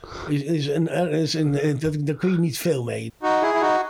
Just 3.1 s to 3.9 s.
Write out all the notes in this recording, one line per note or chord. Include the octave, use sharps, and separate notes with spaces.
D#4 F#4
E4 G#4
E4
D#4 F#4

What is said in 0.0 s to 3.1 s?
Is, is een, is een, dat, daar kun je niet veel mee.